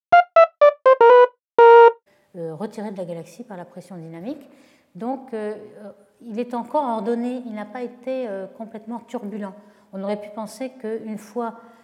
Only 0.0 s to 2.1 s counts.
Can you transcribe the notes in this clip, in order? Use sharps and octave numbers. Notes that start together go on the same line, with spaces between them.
F5
E5
D5
C5
A#4
B4
A#4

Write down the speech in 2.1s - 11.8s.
euh, retiré de la galaxie par la pression dynamique. Donc euh, il est encore ordonné, il n'a pas été euh, complètement turbulent. On aurait pu penser qu'une fois